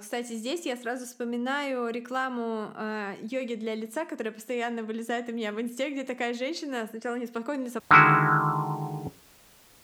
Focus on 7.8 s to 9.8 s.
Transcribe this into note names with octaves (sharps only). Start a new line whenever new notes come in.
D3 D#3 G#3 E4 F#4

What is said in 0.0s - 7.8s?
кстати, здесь я сразу вспоминаю рекламу э, йоги для лица, которая постоянно вылезает у меня в инсте, где такая женщина сначала неспокойная, а